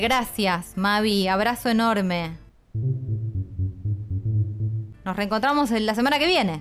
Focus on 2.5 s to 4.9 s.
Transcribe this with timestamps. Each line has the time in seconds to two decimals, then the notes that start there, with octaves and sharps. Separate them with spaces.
2.74 A2
2.83 C3
3.08 A2
3.34 F#2
3.59 F#2
3.85 G#2
4.10 F#2
4.25 A2
4.35 G#2
4.60 A2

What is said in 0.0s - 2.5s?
Gracias, Mavi. Abrazo enorme.